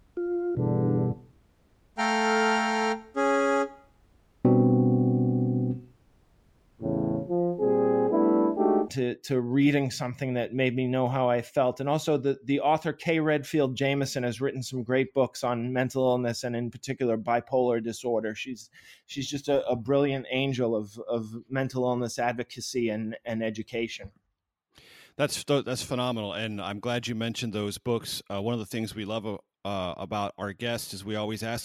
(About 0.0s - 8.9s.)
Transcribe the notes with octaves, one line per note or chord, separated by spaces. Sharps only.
F4
E2 G2 B2 D3
A3 A4 F5 G5 A#5 F6
C#4 G#4
B2 G3 B3 C4 D4 F#4
E2 A2 C#3
F3
A#2 G3 C4 G#4
G3 A3 B3 D4 E4
G#3 A3 D4 D#4 F#4 G4